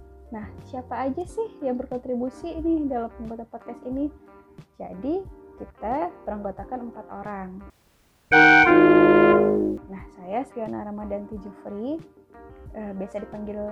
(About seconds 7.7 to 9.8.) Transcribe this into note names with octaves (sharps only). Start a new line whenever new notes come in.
D#3 A#4 F#5 G5
G#1 F4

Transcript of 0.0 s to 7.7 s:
Nah, siapa aja sih yang berkontribusi ini dalam pembuatan podcast ini? Jadi, kita beranggotakan empat orang.